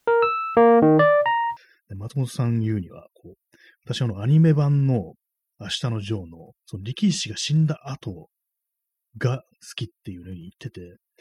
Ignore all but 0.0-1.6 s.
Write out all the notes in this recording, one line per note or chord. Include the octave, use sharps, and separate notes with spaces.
A#4
E6
A#3
D#3
D5
A#5